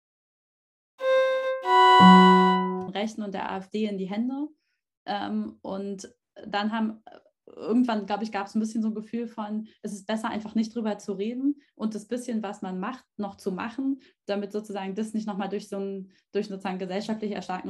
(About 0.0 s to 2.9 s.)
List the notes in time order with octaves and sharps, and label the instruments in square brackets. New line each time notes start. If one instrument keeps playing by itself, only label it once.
[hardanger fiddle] C5
F#4 B5
[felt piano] F#3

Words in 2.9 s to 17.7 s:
Rechten und der AfD in die Hände. Ähm, und dann haben irgendwann, glaube ich, gab es ein bisschen so ein Gefühl von, es ist besser, einfach nicht drüber zu reden und das bisschen, was man macht, noch zu machen, damit sozusagen das nicht nochmal durch so einen, durch sozusagen gesellschaftlich erstarkten